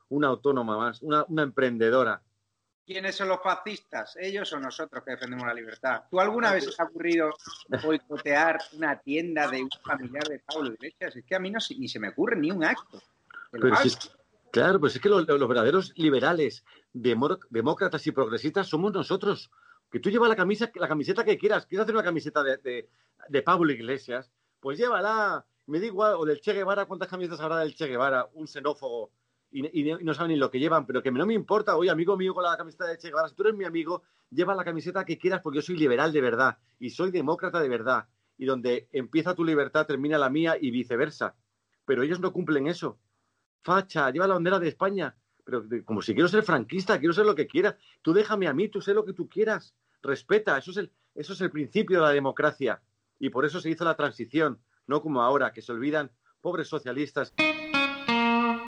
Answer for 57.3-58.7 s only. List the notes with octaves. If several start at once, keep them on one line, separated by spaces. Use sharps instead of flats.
D#4
C#4
A#3